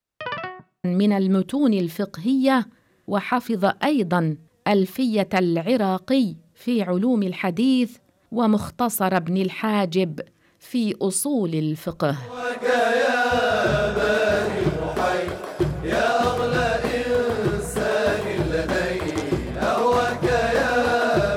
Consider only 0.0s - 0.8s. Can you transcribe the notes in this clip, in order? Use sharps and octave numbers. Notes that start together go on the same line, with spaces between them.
D#5
B4
D5
E5
F#4